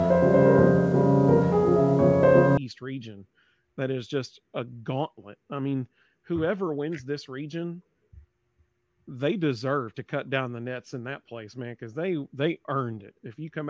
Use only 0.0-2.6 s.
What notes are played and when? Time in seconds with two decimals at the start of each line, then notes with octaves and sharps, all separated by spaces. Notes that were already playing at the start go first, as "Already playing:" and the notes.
Already playing: F2 E5
0.10 C5
0.22 C#3 G3
0.34 C5
0.45 A#4
0.55 F2 C5
0.93 C#3 G3
1.28 F2 A#4
1.52 G#4
1.64 C#3 F3
1.76 E5
1.99 F2 C#5
2.23 C5
2.35 C#3 F3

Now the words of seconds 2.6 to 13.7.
East region that is just a gauntlet. I mean, whoever wins this region, they deserve to cut down the nets in that place, man, because they they earned it. If you come